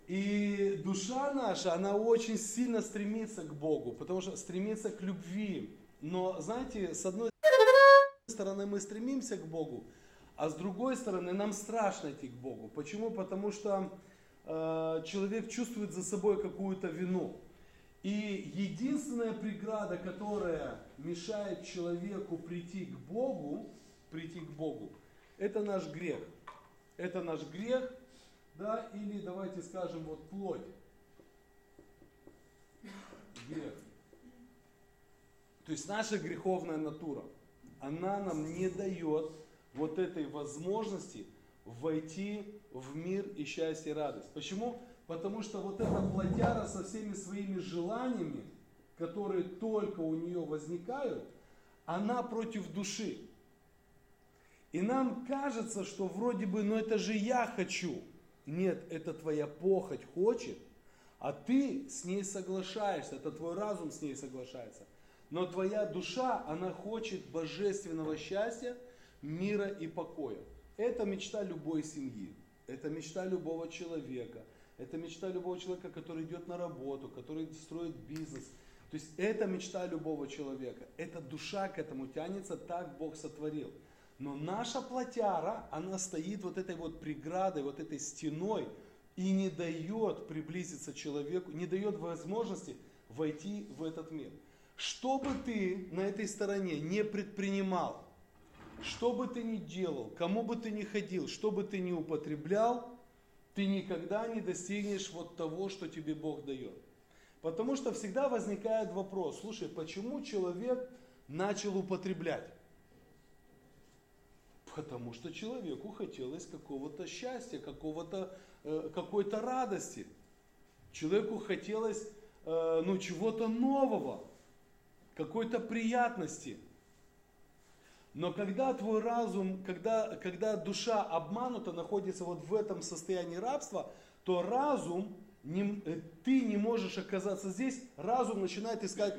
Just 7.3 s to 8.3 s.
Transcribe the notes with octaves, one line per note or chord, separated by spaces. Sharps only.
D#5
C5
A4
C5
C#5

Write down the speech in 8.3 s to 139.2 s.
стороны мы стремимся к Богу, а с другой стороны нам страшно идти к Богу. Почему? Потому что э, человек чувствует за собой какую-то вину. И единственная преграда, которая мешает человеку прийти к Богу, прийти к Богу, это наш грех. Это наш грех, да, или давайте скажем, вот плоть. Грех. То есть наша греховная натура, она нам не дает вот этой возможности войти в мир и счастье и радость. Почему? Потому что вот эта плотяра со всеми своими желаниями, которые только у нее возникают, она против души. И нам кажется, что вроде бы, ну это же я хочу. Нет, это твоя похоть хочет, а ты с ней соглашаешься, это твой разум с ней соглашается. Но твоя душа, она хочет божественного счастья, мира и покоя. Это мечта любой семьи, это мечта любого человека, это мечта любого человека, который идет на работу, который строит бизнес. То есть это мечта любого человека. Эта душа к этому тянется, так Бог сотворил. Но наша плотяра, она стоит вот этой вот преградой, вот этой стеной и не дает приблизиться человеку, не дает возможности войти в этот мир. Что бы ты на этой стороне не предпринимал, что бы ты ни делал, кому бы ты ни ходил, что бы ты ни употреблял, ты никогда не достигнешь вот того, что тебе Бог дает. Потому что всегда возникает вопрос, слушай, почему человек начал употреблять? Потому что человеку хотелось какого-то счастья, какого-то, э, какой-то радости. Человеку хотелось э, ну, чего-то нового, какой-то приятности. Но когда твой разум, когда, когда душа обманута, находится вот в этом состоянии рабства, то разум не, э, ты не можешь оказаться здесь, разум начинает искать